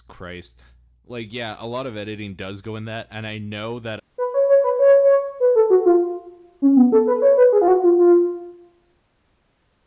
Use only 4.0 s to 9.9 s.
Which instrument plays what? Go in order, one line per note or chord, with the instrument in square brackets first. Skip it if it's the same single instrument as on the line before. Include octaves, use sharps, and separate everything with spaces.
[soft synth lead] B4
C#5
C#5
B4
C#5
C#5
B4
A4
F#4
F4
C#4
B3
A4
B4
C#5
B4
G#4
F4
F#4
F4
F4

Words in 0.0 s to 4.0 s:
Christ. Like yeah, a lot of editing does go in that and I know that